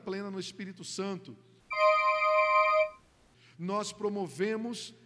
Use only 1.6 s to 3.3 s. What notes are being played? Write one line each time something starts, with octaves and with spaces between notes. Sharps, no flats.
D#5 C6 D#6 D7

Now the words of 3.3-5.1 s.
nós promovemos